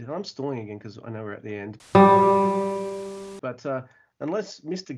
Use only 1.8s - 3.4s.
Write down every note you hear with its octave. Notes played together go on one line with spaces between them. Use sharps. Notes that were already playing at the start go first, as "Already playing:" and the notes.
G3